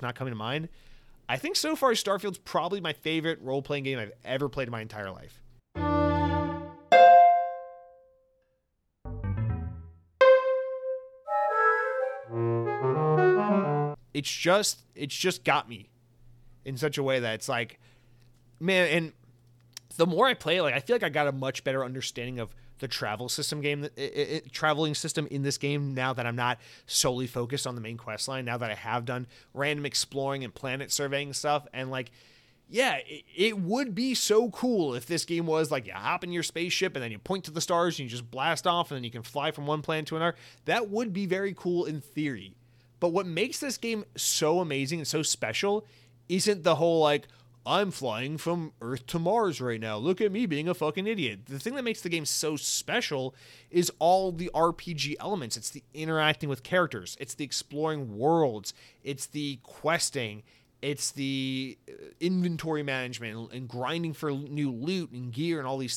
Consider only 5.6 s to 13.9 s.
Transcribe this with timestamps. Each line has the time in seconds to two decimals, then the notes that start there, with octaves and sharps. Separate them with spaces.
5.76 F2 E3 D4 D5
6.92 C5 F5
9.05 G1
9.24 G2
9.37 A2
9.50 E2
10.21 C5
11.27 D5 D#5 G#5 E6
11.49 A4 B4 E6 G#6
11.82 C5
12.00 C#5 G5
12.26 A#2
12.65 G#4
12.81 C3
12.93 D#3
13.17 F#4
13.37 G#3
13.50 G3
13.63 D3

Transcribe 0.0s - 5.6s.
not coming to mind, I think so far Starfield's probably my favorite role playing game I've ever played in my entire life.